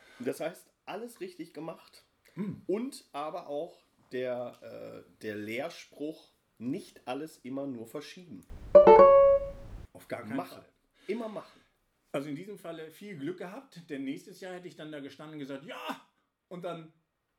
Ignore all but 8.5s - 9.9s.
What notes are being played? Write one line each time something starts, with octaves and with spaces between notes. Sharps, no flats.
D5
A4
C#5